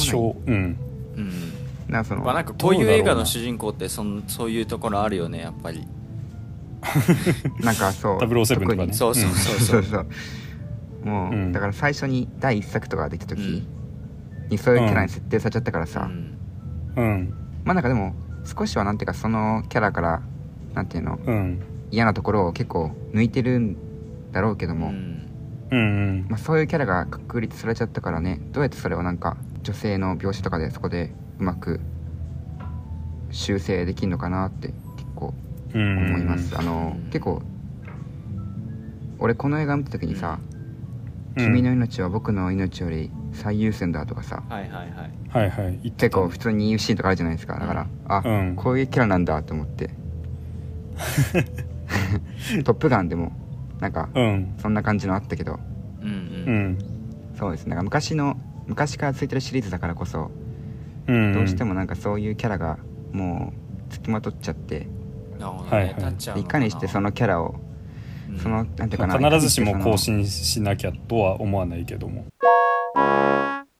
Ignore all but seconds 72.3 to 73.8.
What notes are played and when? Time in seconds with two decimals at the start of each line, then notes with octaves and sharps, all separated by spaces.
72.43 B4 C#5 F5 A#5
72.96 C#2 C#4 B5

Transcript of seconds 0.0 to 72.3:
多少。うん。うん。なんかそのまあなんかこういう映画の主人公ってそんそういうところあるよねやっぱり。なんかそう007とかね。特にそうそうそう。そそううそう。もう、うん。だから最初に第一作とかができた時にそういうキャラに設定されちゃったからさ、うん。うん。まあなんかでも少しはなんていうかそのキャラからなんていうのうん。嫌なところを結構抜いてるんだろうけども、うん。まあ、そういうキャラが確立されちゃったからね。どうやってそれをなんか女性の描写とかでそこでうまく修正できるのかなって結構うん。思います、あのうん。結構俺この映画見た時にさ「うん君の命は僕の命より最優先だ」とかさ。はいはいはい。はいはい。言って結た構普通に言うシーンとかあるじゃないですか。だから、あ、うん。こういうキャラなんだと思って「トップガン」でもなんかうん。そんな感じのあったけど。うんううん。んそうですね。なんか昔の昔からついてるシリーズだからこそうん。どうしてもなんかそういうキャラがもうつきまとっちゃって。なるほどね。はいはい。立っちゃういかにしてそのキャラをうんそのなんていうかな必ずしも更い新しなきゃとは思わないけども。